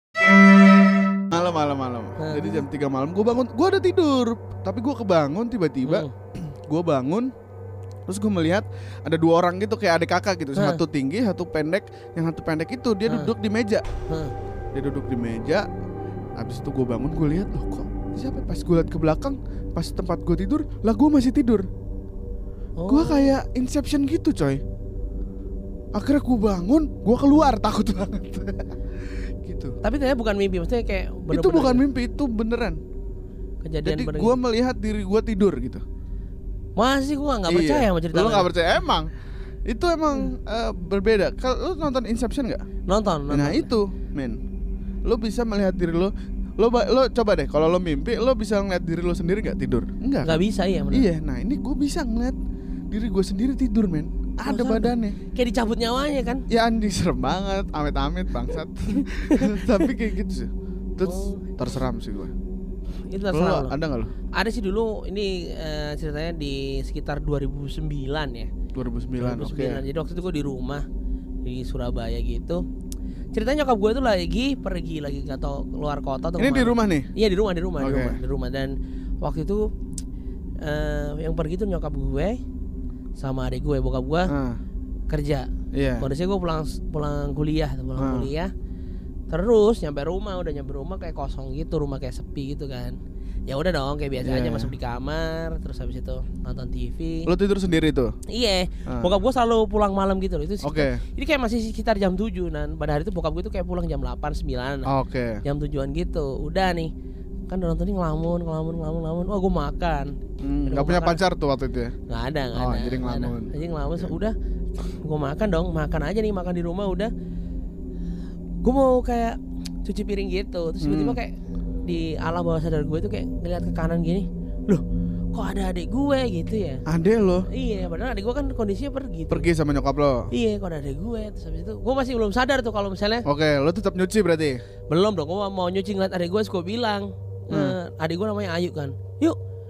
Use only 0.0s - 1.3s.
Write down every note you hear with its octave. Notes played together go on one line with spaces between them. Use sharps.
G3 E5